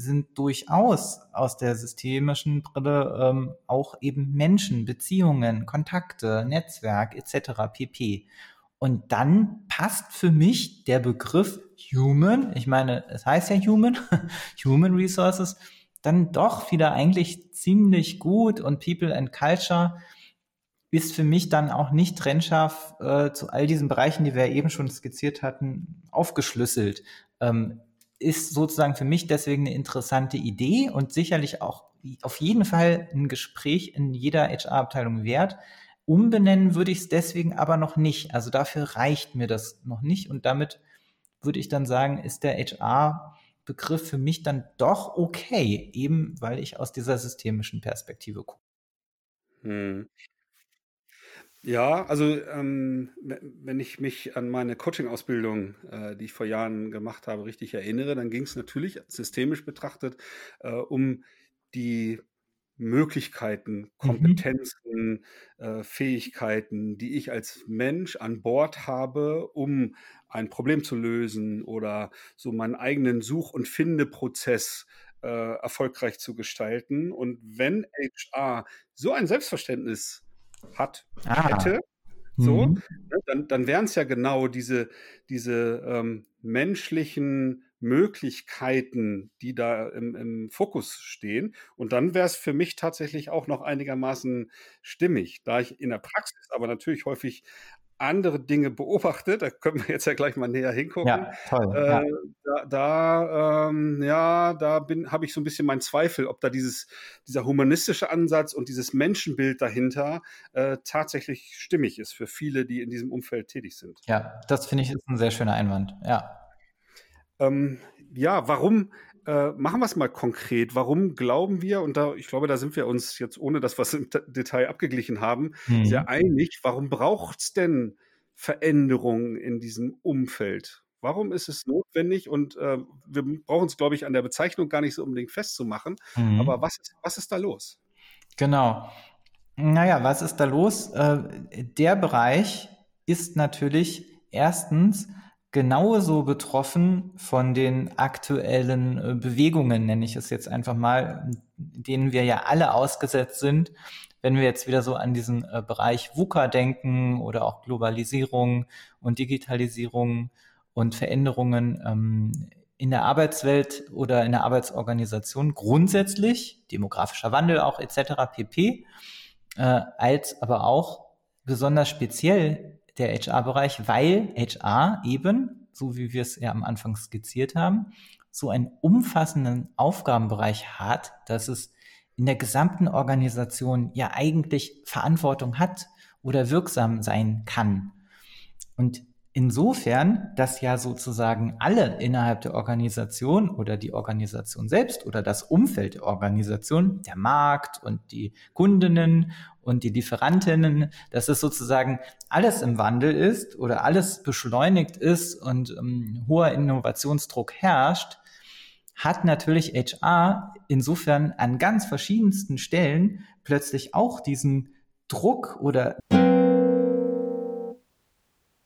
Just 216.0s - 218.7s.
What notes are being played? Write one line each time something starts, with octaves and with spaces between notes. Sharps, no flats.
F#3 A#3 C4 A#4 B4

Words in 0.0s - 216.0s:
sind durchaus aus der systemischen Brille ähm, auch eben Menschen, Beziehungen, Kontakte, Netzwerk etc. pp. Und dann passt für mich der Begriff Human, ich meine, es heißt ja Human, Human Resources, dann doch wieder eigentlich ziemlich gut und People and Culture ist für mich dann auch nicht trennscharf äh, zu all diesen Bereichen, die wir eben schon skizziert hatten, aufgeschlüsselt. Ähm, ist sozusagen für mich deswegen eine interessante Idee und sicherlich auch auf jeden Fall ein Gespräch in jeder HR-Abteilung wert. Umbenennen würde ich es deswegen aber noch nicht. Also dafür reicht mir das noch nicht und damit würde ich dann sagen, ist der HR-Begriff für mich dann doch okay, eben weil ich aus dieser systemischen Perspektive gucke. Hm. Ja, also ähm, wenn ich mich an meine Coaching-Ausbildung, äh, die ich vor Jahren gemacht habe, richtig erinnere, dann ging es natürlich systemisch betrachtet äh, um die Möglichkeiten, mhm. Kompetenzen, mhm. äh, Fähigkeiten, die ich als Mensch an Bord habe, um ein Problem zu lösen oder so meinen eigenen Such- und Findeprozess äh, erfolgreich zu gestalten. Und wenn HR so ein Selbstverständnis hat, ah. hätte, so, mhm. Ne, dann, dann wären es ja genau diese, diese ähm, menschlichen Möglichkeiten, die da im, im Fokus stehen. Und dann wäre es für mich tatsächlich auch noch einigermaßen stimmig, da ich in der Praxis aber natürlich häufig andere Dinge beobachtet. Da können wir jetzt ja gleich mal näher hingucken. Ja, toll. Äh, ja. Da, da, ähm, ja, da bin, habe ich so ein bisschen meinen Zweifel, ob da dieses, dieser humanistische Ansatz und dieses Menschenbild dahinter äh, tatsächlich stimmig ist für viele, die in diesem Umfeld tätig sind. Ja, das finde ich ist ein sehr schöner Einwand. Ja. Ähm, ja, warum äh, machen wir es mal konkret. Warum glauben wir, und da, ich glaube, da sind wir uns jetzt, ohne dass wir es im Detail abgeglichen haben, mhm. sehr einig, warum braucht es denn Veränderungen in diesem Umfeld? Warum ist es notwendig? Und äh, wir brauchen es, glaube ich, an der Bezeichnung gar nicht so unbedingt festzumachen. Mhm. Aber was ist, was ist da los? Genau. Naja, was ist da los? Äh, der Bereich ist natürlich erstens genauso betroffen von den aktuellen äh, Bewegungen, nenne ich es jetzt einfach mal, denen wir ja alle ausgesetzt sind. Wenn wir jetzt wieder so an diesen äh, Bereich VUCA denken oder auch Globalisierung und Digitalisierung und Veränderungen ähm, in der Arbeitswelt oder in der Arbeitsorganisation grundsätzlich, demografischer Wandel auch etc. pp, äh, als aber auch besonders speziell der HR-Bereich, weil HR eben, so wie wir es ja am Anfang skizziert haben, so einen umfassenden Aufgabenbereich hat, dass es in der gesamten Organisation ja eigentlich Verantwortung hat oder wirksam sein kann. Und Insofern, dass ja sozusagen alle innerhalb der Organisation oder die Organisation selbst oder das Umfeld der Organisation, der Markt und die Kundinnen und die Lieferantinnen, dass es sozusagen alles im Wandel ist oder alles beschleunigt ist und ähm, hoher Innovationsdruck herrscht, hat natürlich HR insofern an ganz verschiedensten Stellen plötzlich auch diesen Druck oder